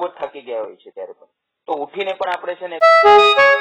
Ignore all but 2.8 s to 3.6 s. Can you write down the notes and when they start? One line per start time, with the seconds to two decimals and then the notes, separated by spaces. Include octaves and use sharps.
2.82 E5
3.04 G#4
3.18 D#6
3.38 C#5